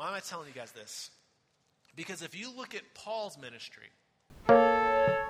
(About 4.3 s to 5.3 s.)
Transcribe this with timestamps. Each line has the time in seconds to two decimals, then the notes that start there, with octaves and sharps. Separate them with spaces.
4.49 A#3 A4 C#5